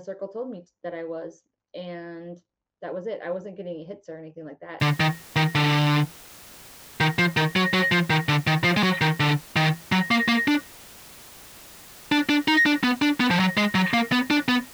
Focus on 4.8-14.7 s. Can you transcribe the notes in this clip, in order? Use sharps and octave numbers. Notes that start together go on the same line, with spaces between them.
D3
D#3
D#3
D3
D#3
F3
D#3
F#3
F#3
F3
D#3
D3
D#3
F3
G#3
F#3
D#3
D3
D#3
F#3
A#3
A#3
D4
D4
D4
D#4
D4
B3
D4
B3
F3
F#3
G#3
F#3
A#3
B3
D4
B3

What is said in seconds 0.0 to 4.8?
circle told me that I was. And that was it. I wasn't getting hits or anything like that.